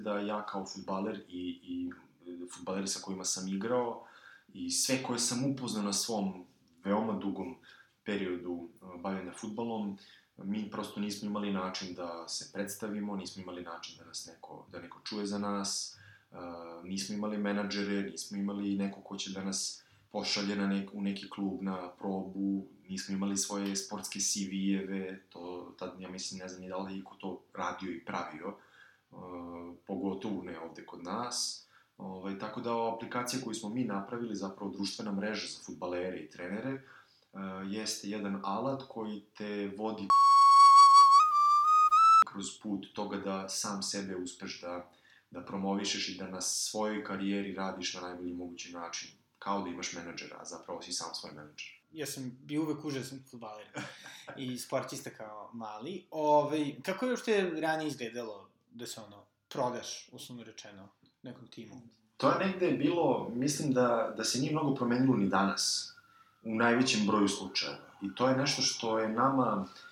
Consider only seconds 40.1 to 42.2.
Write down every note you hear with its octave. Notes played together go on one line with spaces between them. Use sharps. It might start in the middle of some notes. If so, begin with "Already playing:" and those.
Already playing: C#6
D#6
D6
D#6
D#6
E6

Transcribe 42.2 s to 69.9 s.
kroz put toga da sam sebe uspeš da, da promovišeš i da na svojoj karijeri radiš na najbolji mogući način, kao da imaš menadžera, a zapravo si sam svoj menadžer ja sam bio uvek užasan futbaler i sportista kao mali. Ove, ovaj, kako je uopšte ranije izgledalo da se ono, prodaš, uslovno rečeno, nekom timu? To je negde bilo, mislim da, da se nije mnogo promenilo ni danas, u najvećem broju slučajeva. I to je nešto što je nama